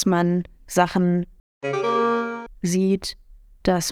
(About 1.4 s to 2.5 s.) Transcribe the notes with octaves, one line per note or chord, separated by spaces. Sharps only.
C#3
G4
A#3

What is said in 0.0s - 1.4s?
man Sachen